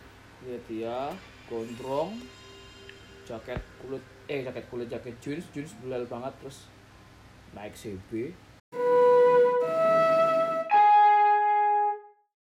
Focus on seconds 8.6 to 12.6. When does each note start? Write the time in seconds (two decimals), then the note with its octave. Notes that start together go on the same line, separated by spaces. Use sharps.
8.78 B4
9.66 E5
10.71 G#4 G#5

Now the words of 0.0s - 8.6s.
lihat dia gondrong jaket kulit eh jaket kulit jaket jeans jeans belal banget terus naik CB